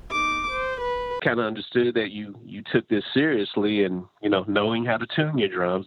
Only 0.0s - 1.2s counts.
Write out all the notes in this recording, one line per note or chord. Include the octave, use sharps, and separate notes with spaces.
D#4 D6
C5
B4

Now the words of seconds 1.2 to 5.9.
kind of understood that you you took this seriously, and you know, knowing how to tune your drums